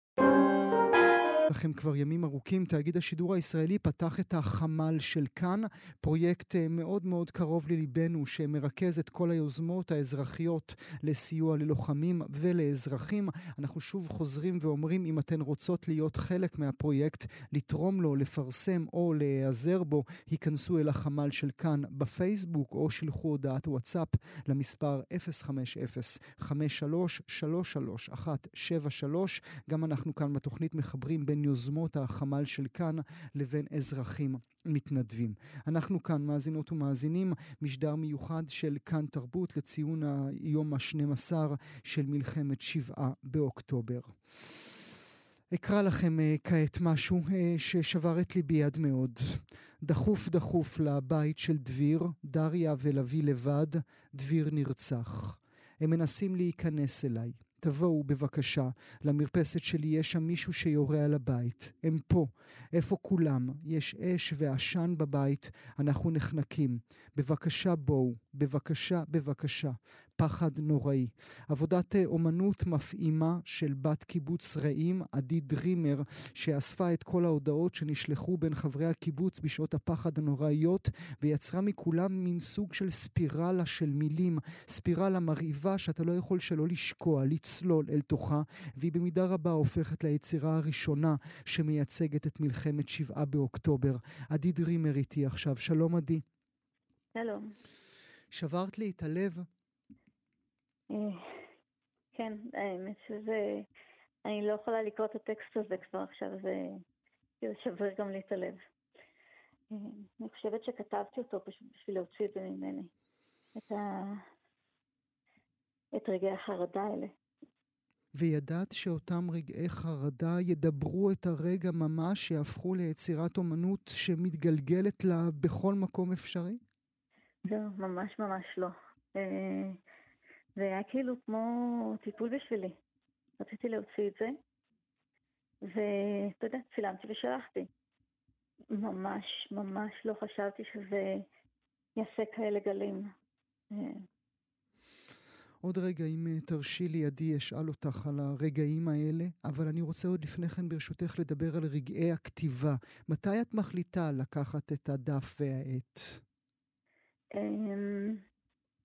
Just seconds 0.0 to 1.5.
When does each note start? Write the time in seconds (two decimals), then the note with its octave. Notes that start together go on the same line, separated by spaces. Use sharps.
0.18 G3 C#4 C5
0.72 A#4
0.93 F4 G#5 B5
1.24 D#4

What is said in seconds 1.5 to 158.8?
לכם כבר ימים ארוכים, תאגיד השידור הישראלי פתח את החמ"ל של כאן, פרויקט אה, מאוד מאוד קרוב לליבנו, שמרכז את כל היוזמות האזרחיות לסיוע ללוחמים ולאזרחים. אנחנו שוב חוזרים ואומרים, אם אתן רוצות להיות חלק מהפרויקט, לתרום לו, לפרסם או להיעזר בו, היכנסו אל החמ"ל של כאן בפייסבוק, או שלחו הודעת וואטסאפ למספר 050 5333 73. גם אנחנו כאן בתוכנית מחברים בין יוזמות החמ"ל של כאן לבין אזרחים מתנדבים. אנחנו כאן, מאזינות ומאזינים, משדר מיוחד של כאן תרבות לציון היום ה-12 של מלחמת שבעה באוקטובר. אקרא לכם uh, כעת משהו uh, ששבר את ליבי עד מאוד. דחוף דחוף לבית של דביר, דריה ולוי לבד, דביר נרצח. הם מנסים להיכנס אליי. תבואו בבקשה למרפסת שלי, יש שם מישהו שיורה על הבית. הם פה. איפה כולם? יש אש ועשן בבית, אנחנו נחנקים. בבקשה בואו, בבקשה, בבקשה. פחד נוראי. עבודת אה, אומנות מפעימה של בת קיבוץ רעים, עדי דרימר, שאספה את כל ההודעות שנשלחו בין חברי הקיבוץ בשעות הפחד הנוראיות, ויצרה מכולם מין סוג של ספירלה של מילים, ספירלה מרהיבה שאתה לא יכול שלא לשקוע, לצלול אל תוכה, והיא במידה רבה הופכת ליצירה הראשונה שמייצגת את מלחמת שבעה באוקטובר. עדי דרימר איתי עכשיו. שלום עדי. שלום. שברת לי את הלב. אה, כן, האמת שזה... אני לא יכולה לקרוא את הטקסט הזה כבר עכשיו, זה שבר גם לי את הלב. אה, אני חושבת שכתבתי אותו פשוט בשביל להוציא את זה ממני. את, ה... את רגעי החרדה האלה. וידעת שאותם רגעי חרדה ידברו את הרגע ממש, שיהפכו ליצירת אומנות שמתגלגלת לה בכל מקום אפשרי? לא, ממש ממש לא. אה, זה היה כאילו כמו טיפול בשבילי. רציתי להוציא את זה, ואתה יודע, צילמתי ושלחתי. ממש, ממש לא חשבתי שזה יעשה כאלה גלים. עוד רגע, אם אה, תרשי לי, עדי, אשאל אותך על הרגעים האלה, אבל אני רוצה עוד לפני כן, ברשותך, לדבר על רגעי הכתיבה. מתי את מחליטה לקחת את הדף והעט? אמ,